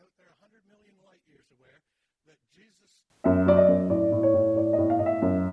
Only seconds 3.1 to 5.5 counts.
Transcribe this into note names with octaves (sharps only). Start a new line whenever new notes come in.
F#2 E5
F#3 D5
D#5
F#2
A2 D5
A2
C#5
A2
A2 D5
D#5
A2
F5
A2 D#5
E5
F#2